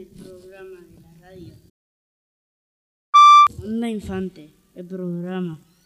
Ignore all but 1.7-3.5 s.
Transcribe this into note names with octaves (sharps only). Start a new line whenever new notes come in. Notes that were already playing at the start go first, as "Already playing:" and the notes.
D6